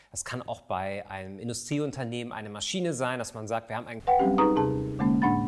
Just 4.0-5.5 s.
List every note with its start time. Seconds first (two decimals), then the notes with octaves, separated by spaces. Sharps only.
4.07 B4 F#5 G5
4.19 F#3 G3 C4 C#4 G4
4.38 D#4 G#4 B4 A#5 C#6 D#6
4.56 D#2 C3 G#4 A5
4.99 D3 G#3 A#3 C#4
5.22 A2 D4 F#5 B5 A6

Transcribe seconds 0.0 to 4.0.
Das kann auch bei einem Industrieunternehmen eine Maschine sein, dass man sagt, wir haben ein